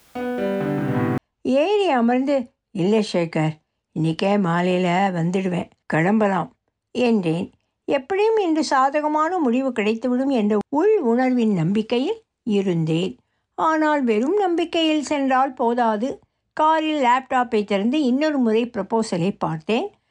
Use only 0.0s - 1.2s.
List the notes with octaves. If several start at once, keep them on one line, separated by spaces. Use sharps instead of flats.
B3
G3
D3
C3
B2
A2